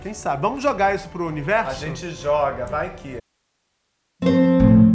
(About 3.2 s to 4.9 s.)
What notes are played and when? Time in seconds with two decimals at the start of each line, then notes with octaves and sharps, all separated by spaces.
4.22 F3 C4 C5
4.60 A2 C#3